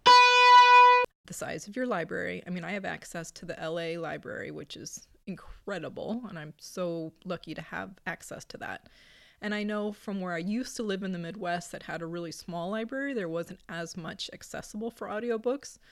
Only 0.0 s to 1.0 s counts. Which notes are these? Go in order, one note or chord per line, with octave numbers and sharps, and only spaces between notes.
B4